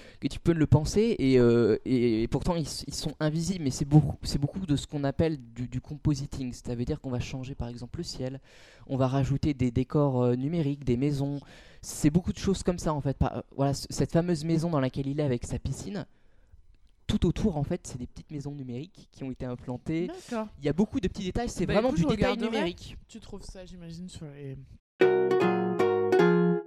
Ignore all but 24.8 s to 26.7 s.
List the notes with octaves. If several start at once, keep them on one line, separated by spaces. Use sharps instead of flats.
C2 F#4 A#4
F#4
A#2 F#3 F4 G#4
G#2 F#4 A#4
F#4
F3 F4 G#4